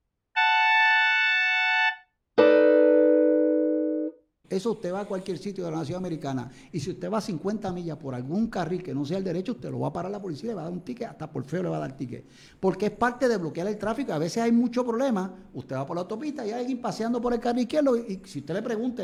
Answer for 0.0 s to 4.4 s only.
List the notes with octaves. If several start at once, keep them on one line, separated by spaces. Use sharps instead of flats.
F#5 A5
D#4 A4 B4 D5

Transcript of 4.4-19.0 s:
Eso usted va a cualquier sitio de la nación americana, y si usted va a 50 millas por algún carril que no sea el derecho, usted lo va a parar la policía, le va a dar un ticket, hasta por feo le va a dar ticket. Porque es parte de bloquear el tráfico, a veces hay mucho problema, usted va por la autopista y hay alguien paseando por el carril izquierdo, y si usted le pregunta,